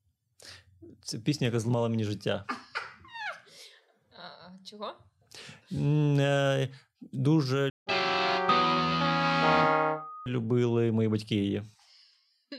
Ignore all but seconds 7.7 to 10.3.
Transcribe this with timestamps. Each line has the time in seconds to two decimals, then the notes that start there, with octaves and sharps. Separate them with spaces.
7.89 F#3 F4 G4 E5
8.49 E3 B3 D#6
9.01 C#4
9.43 D#3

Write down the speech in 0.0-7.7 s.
Це пісня, яка зламала мені життя. Чого? Е, дуже